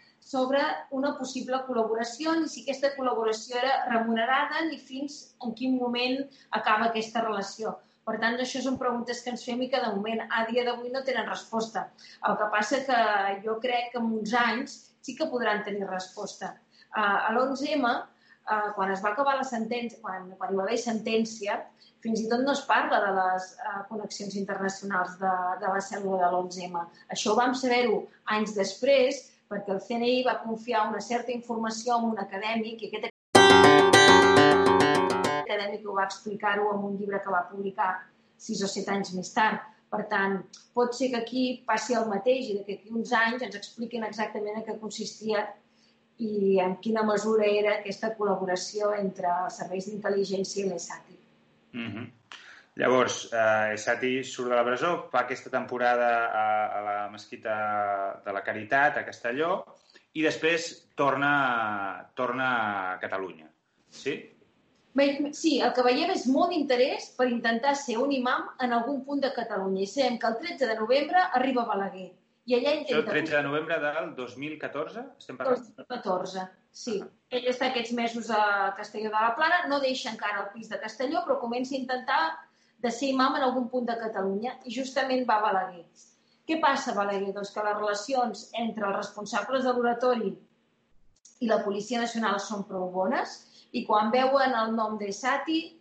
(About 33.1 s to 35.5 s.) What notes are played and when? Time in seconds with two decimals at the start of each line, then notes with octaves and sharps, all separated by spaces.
33.35 F#2 G4
33.50 F#2
33.64 D3
33.79 F#2
33.93 D3 G4
34.08 F#2
34.22 F#2
34.37 D3
34.51 F#2
34.66 F#2
34.80 D3
34.95 F#2
35.10 F#2
35.24 D3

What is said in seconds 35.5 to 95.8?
acadèmic ho va explicar-ho en un llibre que va publicar sis o set anys més tard. Per tant, pot ser que aquí passi el mateix i que aquí uns anys ens expliquin exactament en què consistia i en quina mesura era aquesta col·laboració entre els serveis d'intel·ligència i l'ESATI. Mm -hmm. Llavors, eh, Esati surt de la presó, fa aquesta temporada a, a la mesquita de la Caritat, a Castelló, i després torna, torna a Catalunya. Sí? Bé, sí, el que veiem és molt d'interès per intentar ser un imam en algun punt de Catalunya. I sabem que el 13 de novembre arriba a Balaguer. I ella intenta... El 13 de novembre del 2014, estem parlant? 2014, sí. Ell està aquests mesos a Castelló de la Plana, no deixa encara el pis de Castelló, però comença a intentar de ser imam en algun punt de Catalunya i justament va a Balaguer. Què passa a Balaguer? Doncs que les relacions entre els responsables de l'oratori i la Policia Nacional són prou bones i quan veuen el nom de Sati